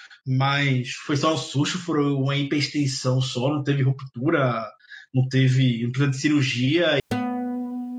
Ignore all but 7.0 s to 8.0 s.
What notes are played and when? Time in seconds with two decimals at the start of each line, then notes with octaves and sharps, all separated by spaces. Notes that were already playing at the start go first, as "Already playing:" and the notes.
7.11 B3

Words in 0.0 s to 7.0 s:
mas foi só um susto, foi uma hiperextensão só, não teve ruptura, não teve, não de cirurgia.